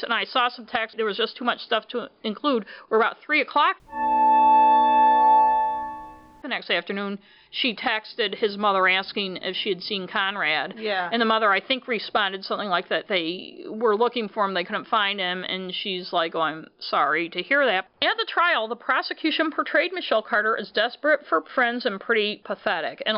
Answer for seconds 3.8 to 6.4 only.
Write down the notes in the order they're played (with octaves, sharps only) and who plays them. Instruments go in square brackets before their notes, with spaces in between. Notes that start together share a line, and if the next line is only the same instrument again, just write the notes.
[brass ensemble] B3 D#4 C#5 A5